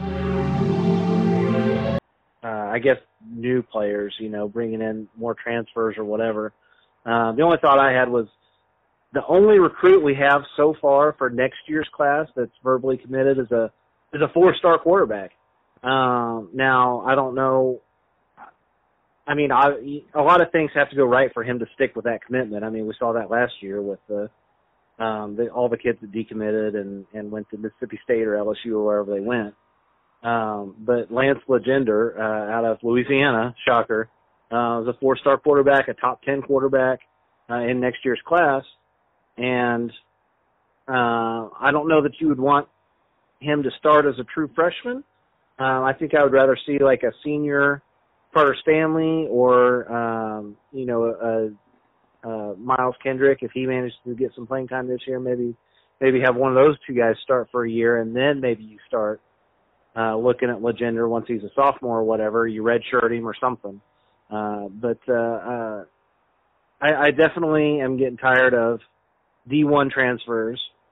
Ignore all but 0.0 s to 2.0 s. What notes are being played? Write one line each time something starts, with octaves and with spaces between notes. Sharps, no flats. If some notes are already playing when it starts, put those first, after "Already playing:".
Already playing: D#2 C#3 F#3 G4
G4
G#2 F3 A3
G4
A#2 F3 A3 G4
C5
F2 C#3 F#3 A3 C#5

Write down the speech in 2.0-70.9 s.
uh, I guess, new players, you know, bringing in more transfers or whatever. Uh, the only thought I had was the only recruit we have so far for next year's class that's verbally committed is a is a four star quarterback. Um, now I don't know. I mean, I, a lot of things have to go right for him to stick with that commitment. I mean, we saw that last year with the, um, the all the kids that decommitted and and went to Mississippi State or LSU or wherever they went. Um, but Lance LeGendre uh, out of Louisiana, shocker, uh, was a four-star quarterback, a top ten quarterback uh, in next year's class, and uh, I don't know that you would want him to start as a true freshman. Um, I think I would rather see like a senior Carter Stanley or um, you know a, a Miles Kendrick if he manages to get some playing time this year. Maybe maybe have one of those two guys start for a year and then maybe you start uh, looking at LeGendre once he's a sophomore or whatever. You redshirt him or something. Uh, but uh, uh, I, I definitely am getting tired of D1 transfers